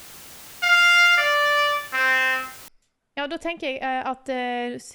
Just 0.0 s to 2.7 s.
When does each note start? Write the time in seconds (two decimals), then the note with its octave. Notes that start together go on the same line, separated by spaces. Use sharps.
0.63 F5
1.17 D5
1.93 C4